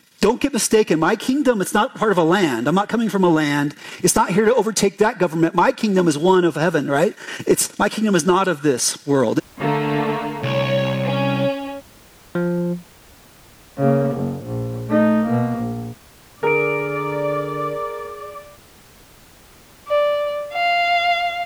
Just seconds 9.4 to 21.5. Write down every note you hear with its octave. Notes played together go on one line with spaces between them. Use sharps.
D3 A3 A#3
C2 C#5
C#4
F3
C#3 A#3
F#1
A#1
A3 D#4
B2 A#3
A#1
D3 G#4 A#4 D5 D7
D5
F5